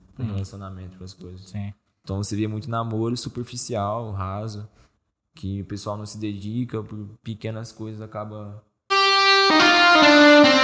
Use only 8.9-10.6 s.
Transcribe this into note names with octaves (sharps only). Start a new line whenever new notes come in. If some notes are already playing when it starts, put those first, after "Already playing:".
Already playing: G4
D#4
F4
D#4
D4
C4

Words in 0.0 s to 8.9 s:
Pro relacionamento, pras coisas. Sim. Então você vê muito namoro superficial, raso, que o pessoal não se dedica, por pequenas coisas acaba